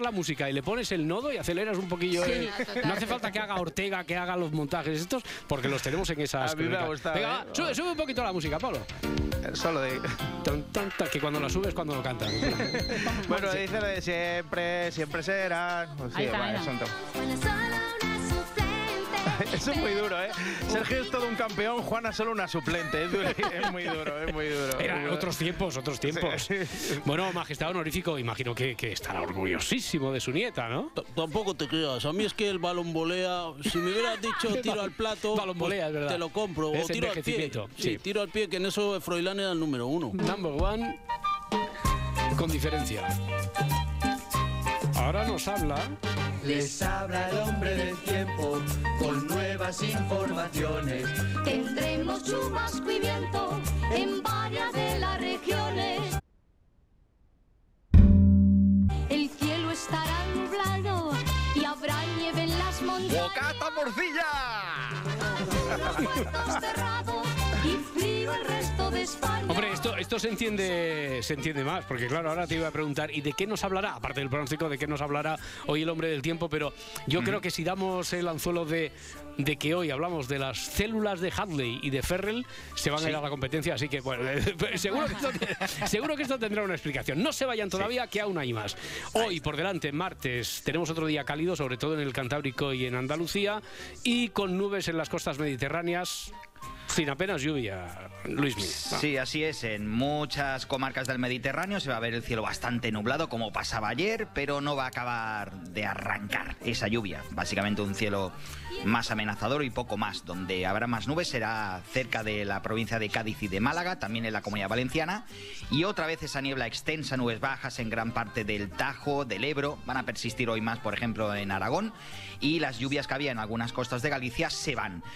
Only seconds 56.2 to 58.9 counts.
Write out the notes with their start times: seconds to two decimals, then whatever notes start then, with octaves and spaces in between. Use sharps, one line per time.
57.94 F2 G3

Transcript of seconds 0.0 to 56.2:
la música y le pones el nodo y aceleras un poquillo, el- no hace falta que haga Ortega, que haga los montajes estos, porque los tenemos en esas A mí me ha gustado, Venga, ¿eh? sube, sube un poquito la música, Pablo. Solo de... Tan, tan, tan, que cuando la subes cuando lo cantan. Bueno, dice de siempre, siempre será. Pues sí, Ahí está, bueno, ahí son está. todo. Eso es muy duro, ¿eh? Sergio es todo un campeón, Juana solo una suplente. Es, duro, es muy duro, es muy duro. Eran otros tiempos, otros tiempos. Bueno, majestad honorífico, imagino que, que estará orgullosísimo de su nieta, ¿no? Tampoco te creas. A mí es que el balón volea. Si me hubieras dicho tiro al plato, Balón volea, es verdad. te lo compro. Es o tiro al pie. sí. tiro al pie, que en eso Froilán era el número uno. Number one, con diferencia. Ahora nos habla. Les habla el hombre del tiempo con nuevas informaciones. Tendremos chubasco y viento en varias de las regiones.